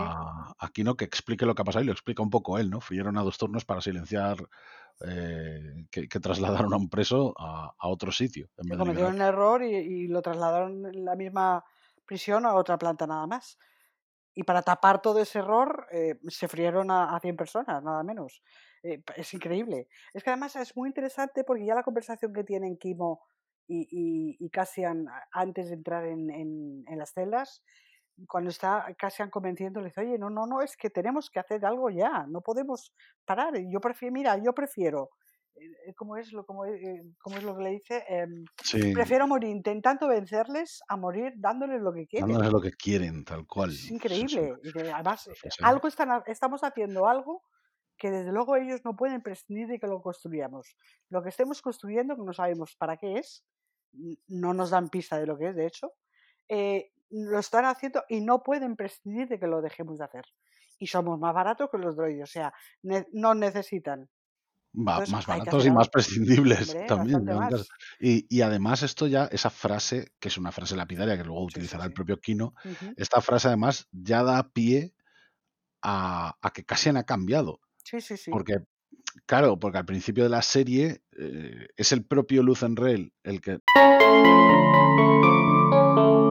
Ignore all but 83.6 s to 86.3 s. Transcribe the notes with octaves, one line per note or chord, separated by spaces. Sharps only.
B5
C#4 A#5
A3 C6
F3 B5
D3 A#5
C#4 B5
A3 C#6
F3 D6
D3
C#4
A3